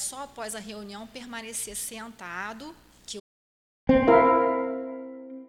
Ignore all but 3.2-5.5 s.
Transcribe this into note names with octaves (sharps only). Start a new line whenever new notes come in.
C4
E4 A#4 F5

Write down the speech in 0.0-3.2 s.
só após a reunião permanecer sentado, que